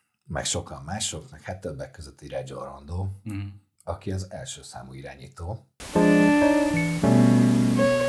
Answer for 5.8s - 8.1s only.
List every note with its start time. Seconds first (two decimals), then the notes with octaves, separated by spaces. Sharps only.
5.95 F3 G#3 D4 A5
6.41 D#4 C#5 D5
6.74 E3 C#7
7.04 B2 G3 A3 C#4
7.77 C#5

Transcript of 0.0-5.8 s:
meg sokan mások, meg hát többek között Reggio Rondo, Mm. aki az első számú irányító.